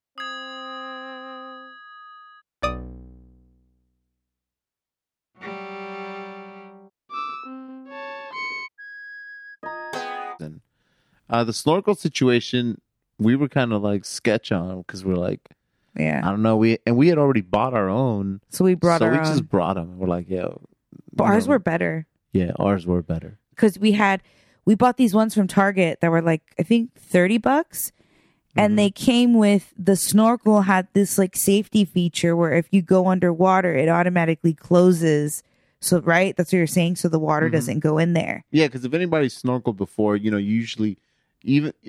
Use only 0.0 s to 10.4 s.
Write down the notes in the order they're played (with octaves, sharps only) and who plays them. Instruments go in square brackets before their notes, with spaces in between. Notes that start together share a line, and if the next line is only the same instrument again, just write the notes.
[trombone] C4 [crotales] D#6 G#6
[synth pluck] B1 D5 D#6
[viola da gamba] F#3 G3
[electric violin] D6 E6
C4
C#5 A5
C6 C#7
[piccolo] G#6
[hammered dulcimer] D#5 A#5 [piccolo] G#6
[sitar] G#3 B3 [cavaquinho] G5